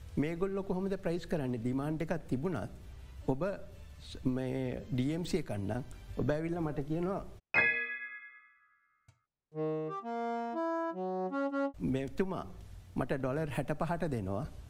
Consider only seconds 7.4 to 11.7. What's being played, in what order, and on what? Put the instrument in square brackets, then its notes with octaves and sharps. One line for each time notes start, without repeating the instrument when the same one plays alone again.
[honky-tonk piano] G#6 B6 C7 D#7
[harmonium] D#3
G4
A#3
E4
F#3
C#4
C#4